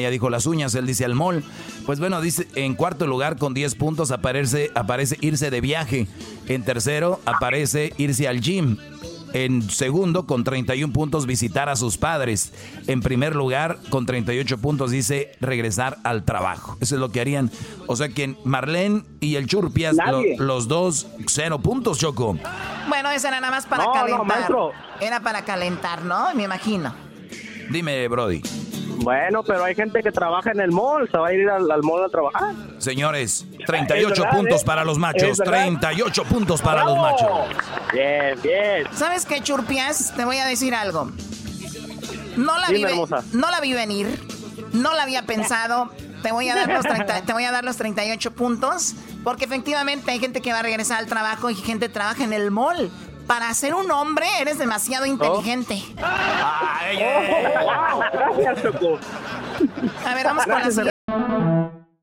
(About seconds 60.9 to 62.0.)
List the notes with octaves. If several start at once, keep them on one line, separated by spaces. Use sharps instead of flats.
A3
B3
A3
E3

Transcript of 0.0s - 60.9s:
Ya dijo las uñas, él dice al mall. Pues bueno, dice en cuarto lugar con 10 puntos aparece, aparece irse de viaje. En tercero aparece irse al gym. En segundo, con 31 puntos, visitar a sus padres. En primer lugar, con 38 puntos, dice regresar al trabajo. Eso es lo que harían. O sea que Marlene y el Churpias, lo- los dos, cero puntos, Choco. Bueno, esa era nada más para No, no, calentar. maestro. Era para calentar, ¿no? Me imagino. Dime, Brody. Bueno, pero hay gente que trabaja en el mall. Se va a ir al, al mall a trabajar. Señores, 38 Es verdad, puntos ¿eh? para los machos. verdad. 38 puntos para los machos. Bien, bien. ¿Sabes qué, Churpias? Te voy a decir algo. No la, Dime, vi, hermosa. no la vi venir. No la había pensado. Te voy, a dar los 30 te voy a dar los 38 puntos. Porque efectivamente hay gente que va a regresar al trabajo y gente trabaja en el mall. Para ser un hombre eres demasiado inteligente. Ay, Oh, wow, gracias, Choco. A ver, vamos con la siguiente.